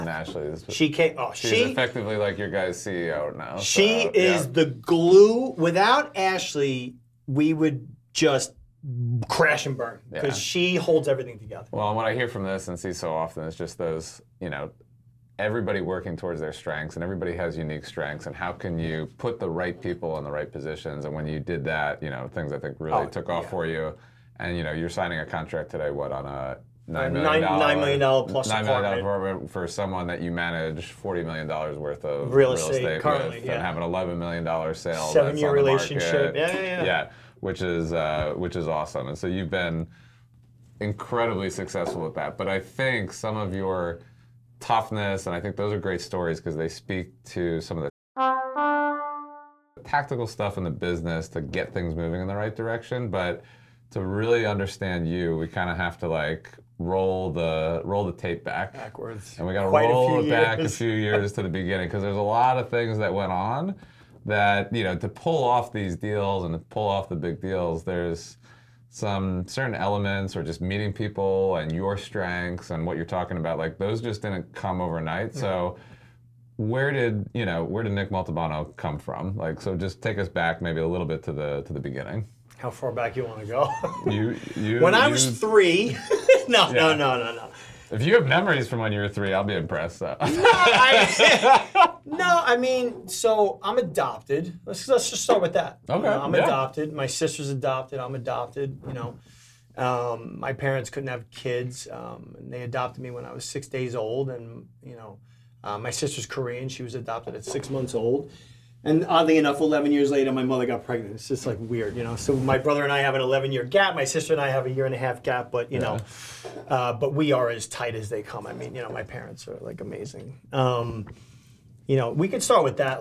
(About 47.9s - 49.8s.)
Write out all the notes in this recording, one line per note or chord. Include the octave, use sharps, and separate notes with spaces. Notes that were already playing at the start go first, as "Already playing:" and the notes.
C4
D4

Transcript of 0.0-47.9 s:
And Ashley is She came. Oh, she's she effectively like your guy's CEO now. she so, is yeah. the glue. Without Ashley, we would just crash and burn because Yeah. she holds everything together. Well, and what I hear from this and see so often is just those, you know, everybody working towards their strengths and everybody has unique strengths and how can you put the right people in the right positions and when you did that, you know, things I think really Oh, took off yeah. for you and you know, you're signing a contract today what on a nine million dollar nine million dollar plus nine million dollar apartment. for someone that you manage forty million dollars worth of Real estate currently, with yeah. and have an eleven million dollar sale that's Seven-year on relationship. Yeah, yeah, yeah. yeah which is uh, which is awesome and so you've been incredibly successful with that. But I think some of your toughness, and I think those are great stories because they speak to some of the